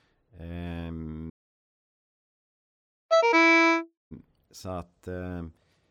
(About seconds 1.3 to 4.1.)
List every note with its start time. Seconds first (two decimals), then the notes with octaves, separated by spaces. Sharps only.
3.12 E5
3.23 A#4
3.33 E4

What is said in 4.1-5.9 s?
så att eh,